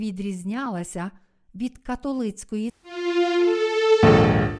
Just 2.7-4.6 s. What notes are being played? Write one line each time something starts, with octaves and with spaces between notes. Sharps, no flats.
F4
A4
A#1 D#2 G#2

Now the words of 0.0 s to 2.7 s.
відрізнялася від католицької